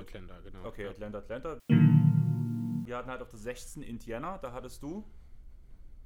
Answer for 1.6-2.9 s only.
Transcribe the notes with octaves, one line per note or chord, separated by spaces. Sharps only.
A#2 D3 D#3 F3 F#3 A#3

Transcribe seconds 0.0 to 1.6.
Atlanta, genau. Okay, Atlanta, Atlanta.